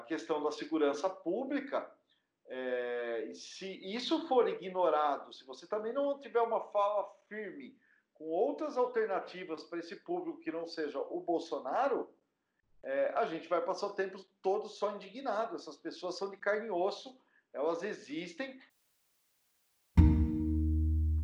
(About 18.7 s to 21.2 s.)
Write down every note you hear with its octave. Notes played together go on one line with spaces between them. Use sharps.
D#2 D#4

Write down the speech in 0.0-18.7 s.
a questão da segurança pública, é, se isso for ignorado, se você também não tiver uma fala firme com outras alternativas para esse público que não seja o Bolsonaro, é, a gente vai passar o tempo todo só indignado. Essas pessoas são de carne e osso, elas existem